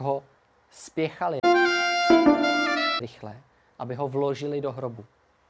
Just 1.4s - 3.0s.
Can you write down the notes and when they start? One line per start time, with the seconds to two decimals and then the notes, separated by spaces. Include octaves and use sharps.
1.43 F4 F5
1.55 G5
1.66 F5
2.10 E4
2.26 D4
2.43 F5
2.67 D5
2.76 E5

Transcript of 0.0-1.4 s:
ho spěchali